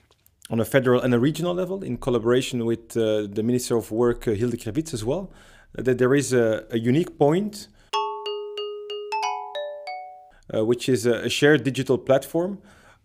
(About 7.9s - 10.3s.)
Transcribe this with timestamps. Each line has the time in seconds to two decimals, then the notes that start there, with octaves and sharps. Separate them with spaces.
7.93 G#4 A5 C#6
8.26 G#4
8.58 G#4
8.90 G#4
9.12 A5
9.23 F#5 G#5 B5
9.55 D5
9.87 F#5